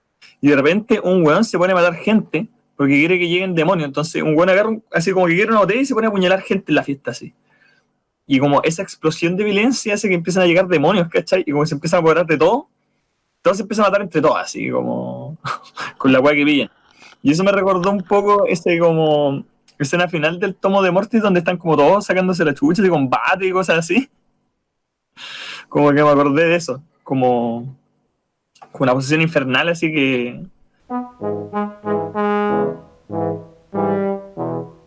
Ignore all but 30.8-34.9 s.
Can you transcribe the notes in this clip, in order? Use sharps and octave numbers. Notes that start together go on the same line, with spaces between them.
B3
G#2 E3 G#3
G#3
G#2 E3 G#3
G#3
E2 C#3 E3
G#2 E3
G#2 E3 G3
E2 B2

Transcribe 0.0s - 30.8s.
y de repente un weón se pone a matar gente porque quiere que lleguen demonios. Entonces un weón agarra un- así como que quiere una botella y se pone a apuñalar gente en la fiesta así. Y como esa explosión de violencia hace que empiezan a llegar demonios, ¿cachai? Y como se empiezan a apoderar de todo, todos se empiezan a matar entre todos, así como con la weá que pillan. Y eso me recordó un poco ese como escena final del tomo de Mortis donde están como todos sacándose la chucha de combate y cosas así. Como que me acordé de eso, como, como una posición infernal así que,